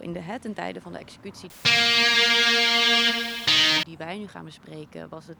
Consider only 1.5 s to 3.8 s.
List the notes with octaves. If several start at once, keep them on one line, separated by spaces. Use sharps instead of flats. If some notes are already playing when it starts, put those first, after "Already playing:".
A#3
D#3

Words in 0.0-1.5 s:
in de het en tijden van de executie